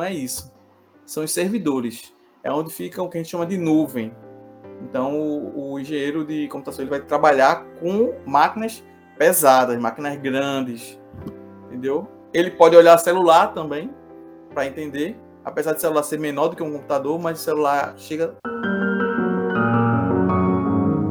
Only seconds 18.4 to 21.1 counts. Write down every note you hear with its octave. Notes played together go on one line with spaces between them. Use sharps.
A#3 E6 F#6
G3 F6 G6
A#3 F6 G6
A#3 E6 F#6
F#3
A#3
F#6
A#2 D#6 F6
A#3 D6 E6
F#2
F#3
F#2 C#6 D#6
F#2
G#2
D#3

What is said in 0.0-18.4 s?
é isso. São os servidores. É onde fica o que a gente chama de nuvem. Então, o, o engenheiro de computação ele vai trabalhar com máquinas pesadas, máquinas grandes, entendeu? Ele pode olhar celular também para entender, apesar de celular ser menor do que um computador, mas o celular chega